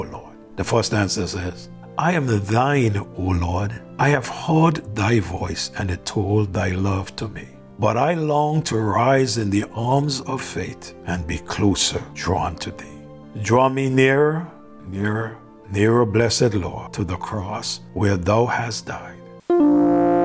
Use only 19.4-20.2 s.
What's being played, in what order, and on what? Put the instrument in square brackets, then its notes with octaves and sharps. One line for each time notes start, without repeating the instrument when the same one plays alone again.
[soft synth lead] F4
[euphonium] F3 [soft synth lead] D4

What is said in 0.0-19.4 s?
Lord. The first answer says, I am thine, O Lord. I have heard thy voice, and it told thy love to me. But I long to rise in the arms of faith and be closer drawn to thee. Draw me nearer, nearer, nearer, blessed Lord, to the cross where thou hast died.